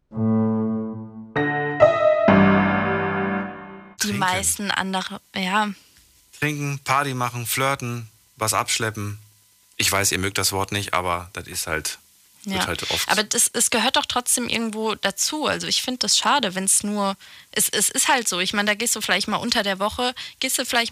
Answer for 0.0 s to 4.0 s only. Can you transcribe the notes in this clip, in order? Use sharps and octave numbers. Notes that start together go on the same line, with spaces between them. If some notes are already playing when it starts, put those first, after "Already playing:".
A2
D3 A#6
D#5 E5
A1 G2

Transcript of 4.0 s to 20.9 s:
die meisten andere, ja, Trinken, Party machen, flirten, was abschleppen. Ich weiß, ihr mögt das Wort nicht, aber das ist halt, Ja, halt oft. aber das, es gehört doch trotzdem irgendwo dazu. Also ich finde das schade, wenn es nur, es, es ist halt so. Ich meine, da gehst du vielleicht mal unter der Woche, gehst du vielleicht